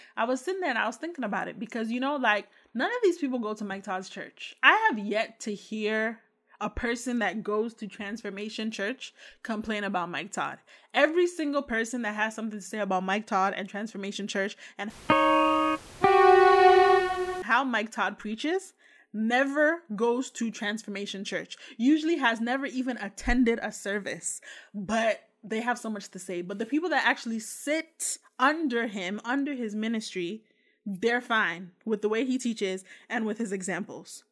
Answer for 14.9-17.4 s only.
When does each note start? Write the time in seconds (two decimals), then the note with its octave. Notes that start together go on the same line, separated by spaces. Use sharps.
15.10 D#4 C#5
16.04 F#4 G4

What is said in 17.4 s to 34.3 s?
how Mike Todd preaches never goes to Transformation Church, usually has never even attended a service, but they have so much to say. But the people that actually sit under him, under his ministry, they're fine with the way he teaches and with his examples.